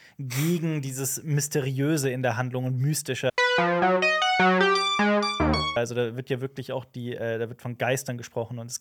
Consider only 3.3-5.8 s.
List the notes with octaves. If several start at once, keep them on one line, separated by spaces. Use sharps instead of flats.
B4
F3
F#3
D#5
F#5
F#3
G4
D6
G#3
D6
D#2
C#6